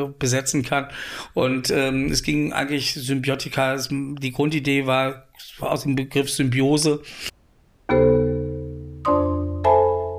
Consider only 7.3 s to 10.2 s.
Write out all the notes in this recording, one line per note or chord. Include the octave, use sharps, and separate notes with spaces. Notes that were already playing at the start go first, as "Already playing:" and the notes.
D#2 C#3 B3 G4 A4 C5
F2 D4 C5 D5 C6 D#6
A4 C5 E5 G#5 A5 B5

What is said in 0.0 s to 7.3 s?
besetzen kann. Und ähm, es ging eigentlich Symbiotika, die Grundidee war aus dem Begriff Symbiose